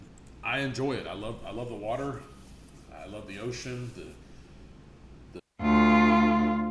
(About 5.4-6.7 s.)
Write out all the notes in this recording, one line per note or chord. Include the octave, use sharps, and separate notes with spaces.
D2 F4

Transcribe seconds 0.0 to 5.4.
I enjoy it. I love I love the water. I love the ocean. The